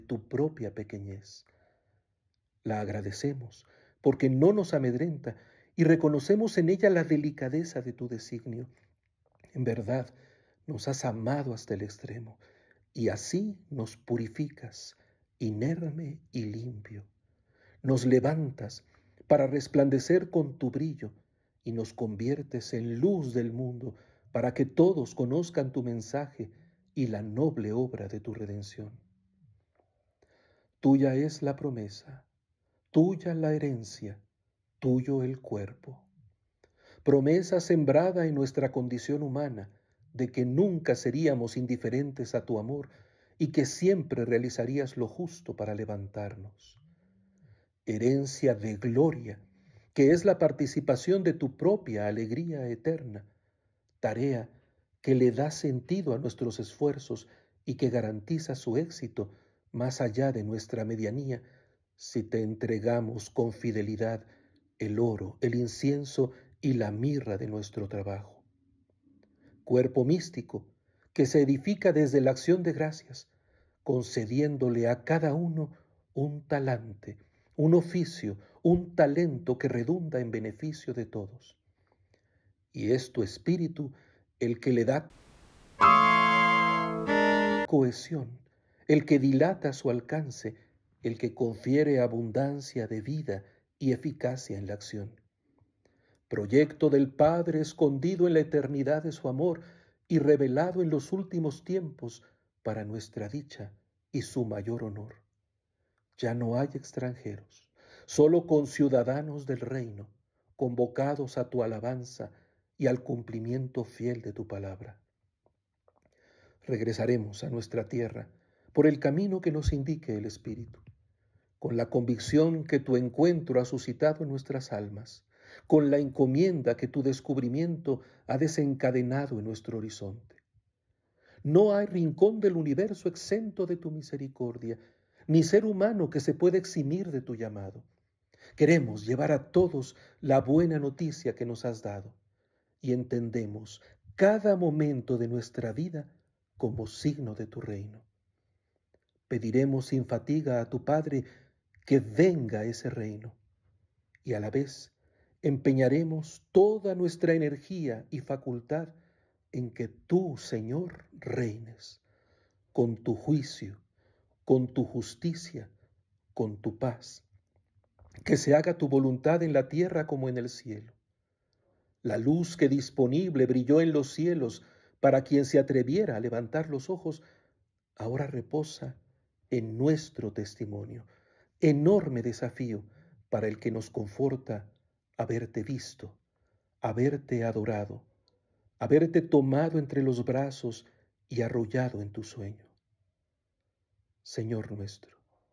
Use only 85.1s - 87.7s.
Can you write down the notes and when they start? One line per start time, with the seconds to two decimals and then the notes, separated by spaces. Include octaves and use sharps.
85.81 E3 A3 C#5 F5 C6 C#6 D#6 E6
87.07 G#3 D4 A#4